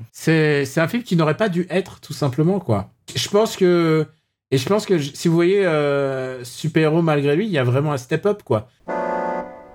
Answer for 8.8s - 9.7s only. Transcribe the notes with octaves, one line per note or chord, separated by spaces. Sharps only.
F3 F#3 A3 B3 D4